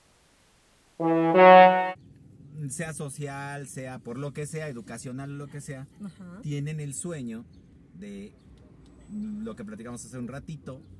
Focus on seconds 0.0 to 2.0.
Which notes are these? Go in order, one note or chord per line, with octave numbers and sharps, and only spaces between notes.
E3
F#3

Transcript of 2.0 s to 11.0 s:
sea social, sea por lo que sea, educacional, lo que sea, Ajá. tienen el sueño de lo que platicamos hace un ratito,